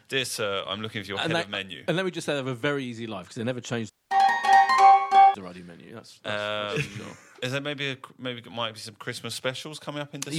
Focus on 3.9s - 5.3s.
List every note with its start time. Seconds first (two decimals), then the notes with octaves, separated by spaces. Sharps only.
4.11 G4 C#5 A#5
4.20 G#5
4.29 A#5
4.44 G4 C#5 G#5
4.53 A#5
4.69 C6
4.78 G4 C#5 C#6
5.11 G4 C#5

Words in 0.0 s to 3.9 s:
Dear sir, I'm looking for your And, head they- of menu. and let me just say they have a very easy life because they never change